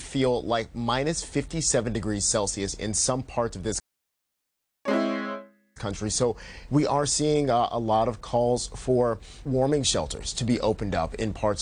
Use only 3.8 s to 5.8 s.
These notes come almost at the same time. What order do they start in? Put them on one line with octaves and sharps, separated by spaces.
C#5 G#3 C4 E4